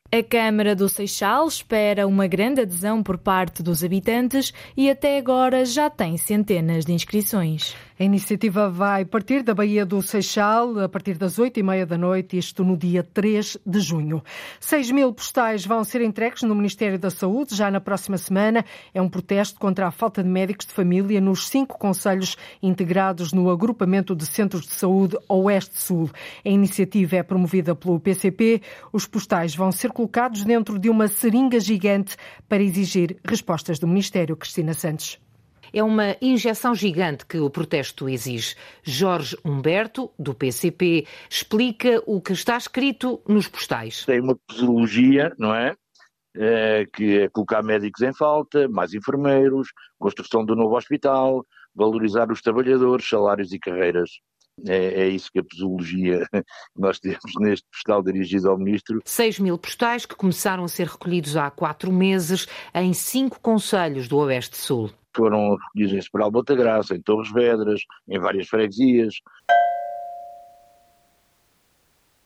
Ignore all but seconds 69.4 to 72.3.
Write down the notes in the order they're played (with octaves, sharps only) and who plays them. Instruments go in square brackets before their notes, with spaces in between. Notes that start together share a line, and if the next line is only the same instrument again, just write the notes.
[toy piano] C#5 D5 F5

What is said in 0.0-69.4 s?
A Câmara do Seixal espera uma grande adesão por parte dos habitantes e até agora já tem centenas de inscrições. A iniciativa vai partir da Baía do Seixal a partir das oito e meia da noite, isto no dia 3 de junho. 6 mil postais vão ser entregues no Ministério da Saúde já na próxima semana. É um protesto contra a falta de médicos de família nos cinco conselhos integrados no agrupamento de centros de saúde Oeste-Sul. A iniciativa é promovida pelo PCP. Os postais vão ser colocados dentro de uma seringa gigante para exigir respostas do Ministério. Cristina Santos. É uma injeção gigante que o protesto exige. Jorge Humberto, do PCP, explica o que está escrito nos postais. Tem uma posologia, não é? é? que é colocar médicos em falta, mais enfermeiros, construção do novo hospital, valorizar os trabalhadores, salários e carreiras. É, é, isso que a posologia nós temos neste postal dirigido ao Ministro. 6 mil postais que começaram a ser recolhidos há quatro meses em cinco conselhos do Oeste Sul. Foram recolhidos em Esperal Graça, em Torres Vedras, em várias freguesias,